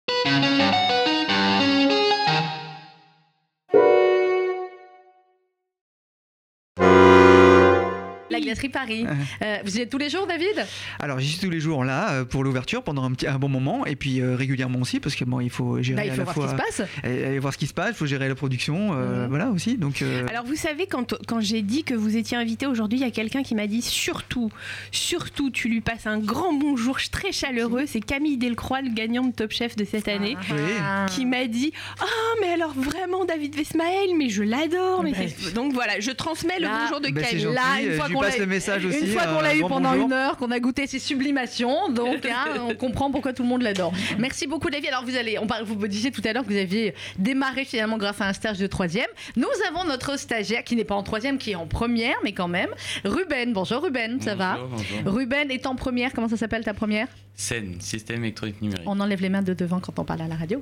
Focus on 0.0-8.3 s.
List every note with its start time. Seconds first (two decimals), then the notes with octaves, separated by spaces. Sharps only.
0.09 B4
0.26 C#3
0.43 C#4
0.59 G2
0.73 F#5
0.89 B4
1.06 D#4
1.29 G2
1.60 C#4
1.90 G#4
2.11 G#5
2.27 D#3
3.74 F#4 A#4 B4 D5
6.80 F#2 F4 G4 B4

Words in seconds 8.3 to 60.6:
La glacerie Paris. Euh, vous y êtes tous les jours, David? Alors, j'y suis tous les jours là euh, pour l'ouverture pendant un, petit, un bon moment et puis euh, régulièrement aussi parce que bon, il faut gérer bah, il faut à voir la ce qui se passe. Et, et voir ce qui se passe. Il faut gérer la production. Mhm. Voilà aussi. Donc. Alors, vous savez, quand, quand j'ai dit que vous étiez invité aujourd'hui, il y a quelqu'un qui m'a dit surtout, surtout, tu lui passes un grand bonjour très chaleureux. C'est Camille Delcroix, le gagnant de Top Chef de cette année, Ah. qui m'a dit Ah, mais alors vraiment, David Mais je l'adore. mais Bah, c'est- Donc voilà, je transmets le Là, bonjour de c'est Camille. gentil. Là, une euh, fois je lui qu'on passe l'a le message une aussi, fois qu'on l'a eu grand pendant bonjour. une heure, qu'on a goûté ses sublimations, donc hein, on comprend pourquoi tout le monde l'adore. Merci beaucoup, David. Alors vous allez, on parle, vous me disiez tout à l'heure que vous aviez démarré finalement grâce à un stage de troisième. Nous avons notre stagiaire qui n'est pas en troisième, qui est en première, mais quand même. Ruben, bonjour Ruben, ça va? Bonjour, bonjour. Ruben est en première. Comment ça s'appelle ta première? Scène, système électronique numérique. On enlève les mains de devant quand on parle à la radio.